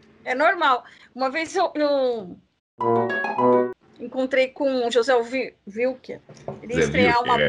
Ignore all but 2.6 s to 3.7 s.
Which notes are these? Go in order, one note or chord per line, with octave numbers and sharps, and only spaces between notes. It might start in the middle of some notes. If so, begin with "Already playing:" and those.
A#2 B5
F#4
C#5
G#5
B2 B5
F#4